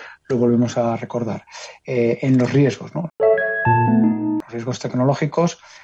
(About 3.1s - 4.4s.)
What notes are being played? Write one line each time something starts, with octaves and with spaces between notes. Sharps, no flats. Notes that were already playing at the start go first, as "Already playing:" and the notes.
A4 C#5 E5
G#6
A#2 A5
A3 B3
D#4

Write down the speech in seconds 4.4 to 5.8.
los riesgos tecnológicos